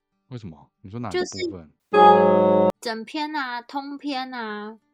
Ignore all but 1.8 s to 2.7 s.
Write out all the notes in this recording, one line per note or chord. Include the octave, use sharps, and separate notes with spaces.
G#2 F#3 G#4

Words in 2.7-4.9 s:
整篇啊，通篇啊，